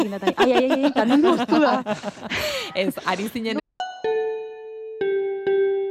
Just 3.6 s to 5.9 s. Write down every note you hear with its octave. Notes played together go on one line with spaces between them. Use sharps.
F#5
A4
G4
G4